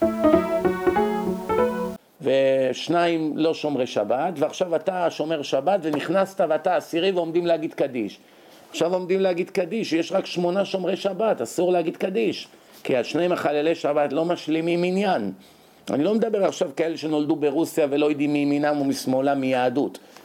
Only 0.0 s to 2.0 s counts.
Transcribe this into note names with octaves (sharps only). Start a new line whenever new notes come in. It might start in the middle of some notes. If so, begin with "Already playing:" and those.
A3 E4
D#4
F#3 E4
F#3 F#4
F#4
A3 G#4
F#3
A4
A3 B4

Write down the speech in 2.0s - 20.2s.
ושניים לא שומרי שבת, ועכשיו אתה שומר שבת ונכנסת ואתה עשירי ועומדים להגיד קדיש. עכשיו עומדים להגיד קדיש, יש רק שמונה שומרי שבת, אסור להגיד קדיש, כי השני מחללי שבת לא משלימים מניין. אני לא מדבר עכשיו כאלה שנולדו ברוסיה ולא יודעים מימינם ומשמאלם מיהדות.